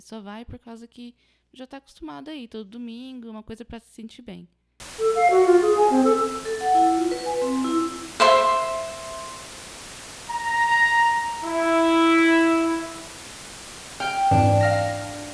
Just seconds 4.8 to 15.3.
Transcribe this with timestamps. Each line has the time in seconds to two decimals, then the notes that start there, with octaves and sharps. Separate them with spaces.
4.99 A4
5.16 F5
5.31 F#4
5.46 F4
5.62 G#4
5.77 G#5
5.90 C4
6.04 A4
6.45 A4
6.61 F#5
6.75 E4
6.97 F4
7.11 B4
7.26 G#5
7.42 C4
7.64 E4
8.20 C5 E5 C6
10.29 A#5
11.43 E4
14.00 G5 F6
14.31 F2 G#2 E3 D4
14.61 F5 F6 A#6